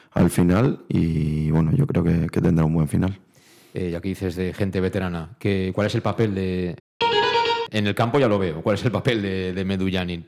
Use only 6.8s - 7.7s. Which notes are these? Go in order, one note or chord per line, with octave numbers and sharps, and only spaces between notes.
A#4
G#4
B4
A#4
A#4